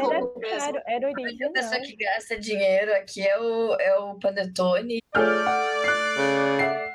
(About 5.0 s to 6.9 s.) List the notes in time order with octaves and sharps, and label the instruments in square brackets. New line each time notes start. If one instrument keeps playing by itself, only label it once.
[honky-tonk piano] A3 F6 G6 [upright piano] F4 G#4 C#5 [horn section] D5
[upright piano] F#5
F#6 C7
[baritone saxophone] C#3
[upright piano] E5 F#5 C7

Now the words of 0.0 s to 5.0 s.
Era roubo mesmo. era A original. pessoa que gasta dinheiro aqui é o, é o Panetone